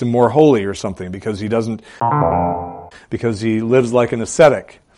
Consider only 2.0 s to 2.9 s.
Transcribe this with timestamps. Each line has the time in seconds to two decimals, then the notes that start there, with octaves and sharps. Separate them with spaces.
2.01 A#2
2.11 D3
2.22 E2
2.32 F2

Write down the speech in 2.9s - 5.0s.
because he lives like an ascetic